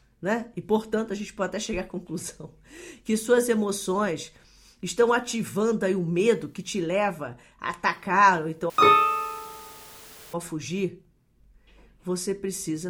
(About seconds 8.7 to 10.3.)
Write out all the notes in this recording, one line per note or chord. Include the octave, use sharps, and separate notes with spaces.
A4 D#6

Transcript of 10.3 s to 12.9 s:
a fugir, você precisa